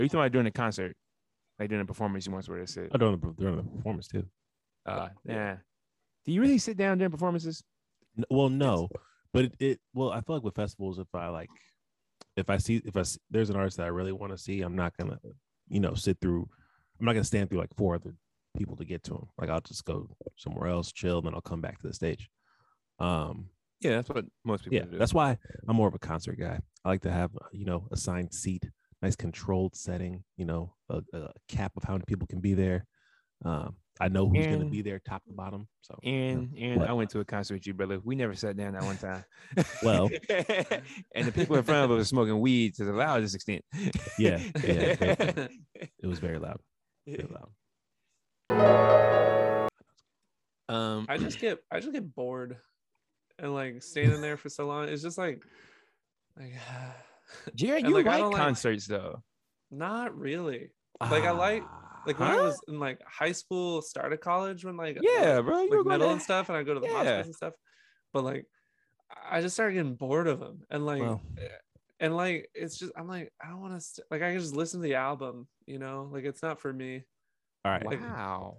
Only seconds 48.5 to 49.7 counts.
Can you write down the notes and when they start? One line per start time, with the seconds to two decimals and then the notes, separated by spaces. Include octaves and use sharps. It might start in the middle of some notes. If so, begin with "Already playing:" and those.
Already playing: A2 F#3 A3 F#4 G#4 A4 B4
48.59 D#5
48.66 C#5
48.90 D#5
49.12 C#5